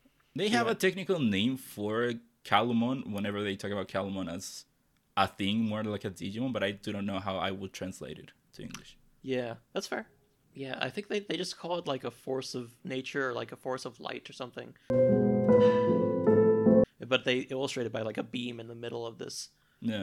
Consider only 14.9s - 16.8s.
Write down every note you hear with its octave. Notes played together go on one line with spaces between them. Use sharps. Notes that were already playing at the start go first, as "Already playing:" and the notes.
Already playing: B2 B3 C5
G#3 B3
A2 B4
F3 A3 C4
A2 A4
F3 A3 C4